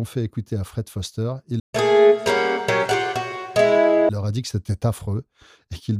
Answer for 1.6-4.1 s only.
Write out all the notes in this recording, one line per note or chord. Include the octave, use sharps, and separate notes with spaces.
A3 A#3 F#4 G#4
G3 A#3 C#4 F#5
F#3 C#4 G4 A#4
F4 G4 F#5
F#4
G#3 E4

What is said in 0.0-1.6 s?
fait écouter à Fred Foster, il